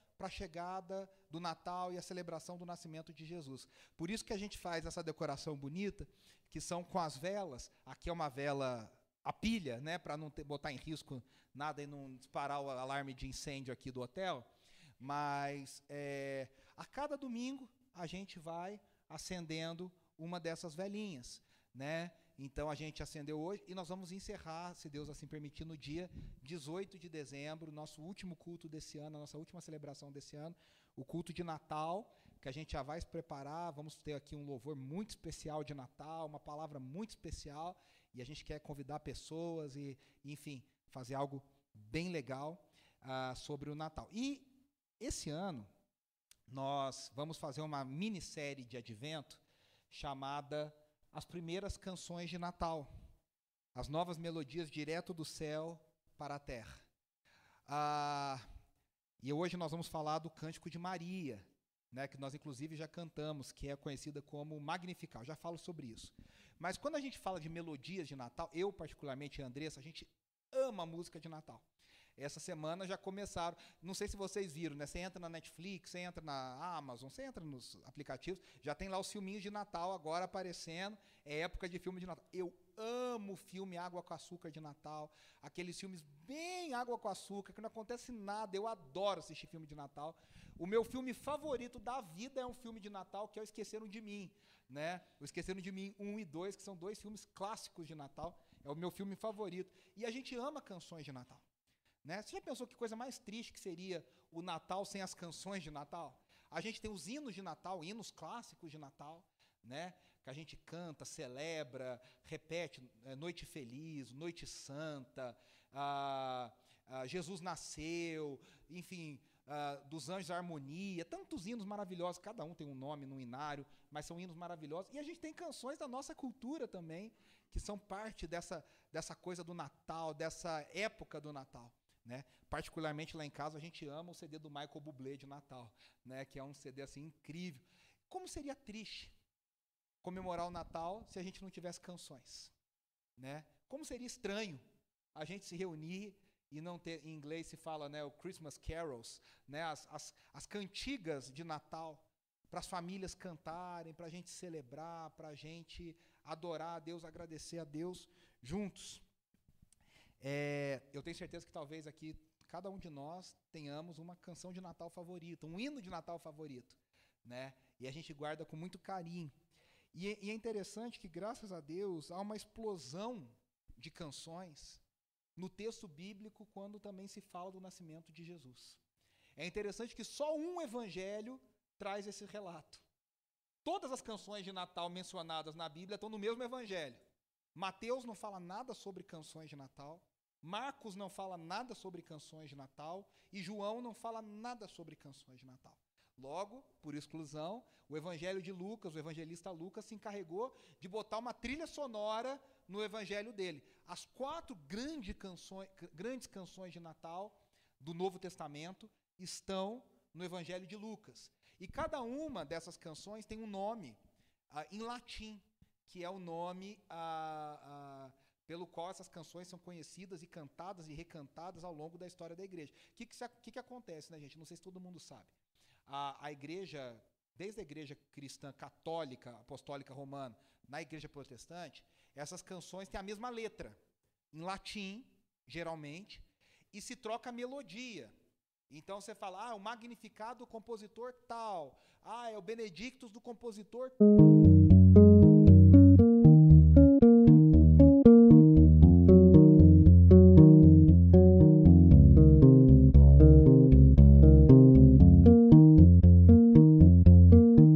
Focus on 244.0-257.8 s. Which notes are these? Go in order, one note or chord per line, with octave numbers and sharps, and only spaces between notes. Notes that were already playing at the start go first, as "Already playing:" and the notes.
Already playing: G#3
D#3
F#2
F#2
G#3
D#3
F#2
C#4
A#3
D#3
D#2
C#4
A#3
D#3
D#2
C#4
A#3
D#3
D#2
F2
F#3
D#3
F2
F2
F#3
D#3
F2
F2
F#3
D#3
F2
C#2
D#3
C3
C#2
C#2
D#3
C3
C#2
C#2
D#3
C3
C#2
F2
A#3
D#3
F2
F2
A#3
D#3
F2
F2
A#3
D#3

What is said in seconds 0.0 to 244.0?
para a chegada do Natal e a celebração do nascimento de Jesus. Por isso que a gente faz essa decoração bonita, que são com as velas. Aqui é uma vela a pilha, né, para não ter, botar em risco nada e não disparar o alarme de incêndio aqui do hotel. Mas é, a cada domingo a gente vai acendendo uma dessas velhinhas, né? Então a gente acendeu hoje e nós vamos encerrar, se Deus assim permitir, no dia 18 de dezembro, nosso último culto desse ano, a nossa última celebração desse ano, o culto de Natal, que a gente já vai se preparar, vamos ter aqui um louvor muito especial de Natal, uma palavra muito especial, e a gente quer convidar pessoas e, enfim, fazer algo bem legal uh, sobre o Natal. E esse ano, nós vamos fazer uma minissérie de advento chamada As Primeiras Canções de Natal. As novas melodias direto do céu para a terra. Ah, e hoje nós vamos falar do Cântico de Maria, né, que nós inclusive já cantamos, que é conhecida como Magnificar. já falo sobre isso. Mas quando a gente fala de melodias de Natal, eu particularmente Andressa, a gente ama música de Natal. Essa semana já começaram. Não sei se vocês viram, né? Você entra na Netflix, você entra na Amazon, você entra nos aplicativos, já tem lá os filminhos de Natal agora aparecendo. É época de filme de Natal. Eu amo filme Água com Açúcar de Natal, aqueles filmes bem água com açúcar, que não acontece nada. Eu adoro assistir filme de Natal. O meu filme favorito da vida é um filme de Natal que é o Esqueceram de Mim, né? O Esqueceram de Mim 1 e 2, que são dois filmes clássicos de Natal. É o meu filme favorito. E a gente ama canções de Natal. Né? Você já pensou que coisa mais triste que seria o Natal sem as canções de Natal? A gente tem os hinos de Natal, hinos clássicos de Natal, né? que a gente canta, celebra, repete, é, Noite Feliz, Noite Santa, ah, ah, Jesus nasceu, enfim, ah, dos Anjos da Harmonia, tantos hinos maravilhosos, cada um tem um nome no inário, mas são hinos maravilhosos. E a gente tem canções da nossa cultura também, que são parte dessa, dessa coisa do Natal, dessa época do Natal. Né? Particularmente lá em casa a gente ama o CD do Michael Bublé de Natal, né? Que é um CD assim incrível. Como seria triste comemorar o Natal se a gente não tivesse canções, né? Como seria estranho a gente se reunir e não ter em inglês se fala, né, o Christmas carols, né? As, as, as cantigas de Natal para as famílias cantarem, para a gente celebrar, para a gente adorar a Deus, agradecer a Deus juntos. É, eu tenho certeza que talvez aqui cada um de nós tenhamos uma canção de Natal favorita, um hino de Natal favorito, né? E a gente guarda com muito carinho. E, e é interessante que, graças a Deus, há uma explosão de canções no texto bíblico quando também se fala do nascimento de Jesus. É interessante que só um evangelho traz esse relato. Todas as canções de Natal mencionadas na Bíblia estão no mesmo evangelho. Mateus não fala nada sobre canções de Natal, Marcos não fala nada sobre canções de Natal e João não fala nada sobre canções de Natal. Logo, por exclusão, o Evangelho de Lucas, o evangelista Lucas, se encarregou de botar uma trilha sonora no Evangelho dele. As quatro grande canções, grandes canções de Natal do Novo Testamento estão no Evangelho de Lucas. E cada uma dessas canções tem um nome ah, em latim, que é o nome ah, ah, pelo qual essas canções são conhecidas e cantadas e recantadas ao longo da história da igreja. O que, que, que, que acontece, né, gente? Não sei se todo mundo sabe a, a igreja, desde a igreja cristã católica, apostólica romana, na igreja protestante, essas canções têm a mesma letra, em latim, geralmente, e se troca a melodia. Então você fala, ah, o Magnificado do compositor tal, ah, é o Benedictus do compositor